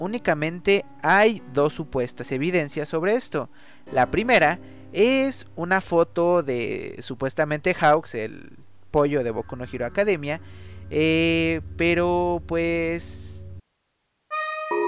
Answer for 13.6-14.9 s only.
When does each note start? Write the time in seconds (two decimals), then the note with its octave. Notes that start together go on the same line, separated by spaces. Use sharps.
14.32 D#5
14.71 F4 G#4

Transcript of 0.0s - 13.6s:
únicamente hay dos supuestas evidencias sobre esto. La primera es una foto de supuestamente Hawks, el pollo de Boku no Hero Academia. Eh, pero pues